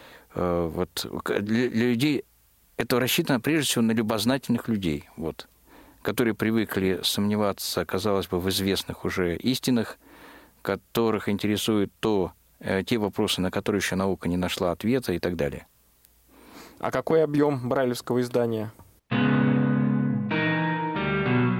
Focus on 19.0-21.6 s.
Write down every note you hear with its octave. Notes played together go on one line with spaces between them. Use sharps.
A#2 C#3 G#3 B3
E3 D#4 A#4
D2 G3
B2 F#3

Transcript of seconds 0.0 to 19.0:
Э, Вот для людей это рассчитано прежде всего на любознательных людей, вот, которые привыкли сомневаться, казалось бы, в известных уже истинах, которых интересует то, те вопросы, на которые еще наука не нашла ответа и так далее. А какой объем брайлевского издания?